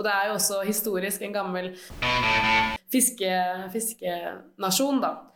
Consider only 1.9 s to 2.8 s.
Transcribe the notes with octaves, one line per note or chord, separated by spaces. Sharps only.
B2
A2
A2